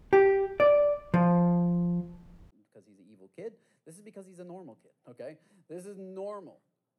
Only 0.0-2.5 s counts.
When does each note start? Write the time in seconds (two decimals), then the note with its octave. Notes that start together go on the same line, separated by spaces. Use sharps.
0.13 G4
0.60 D5
1.14 F3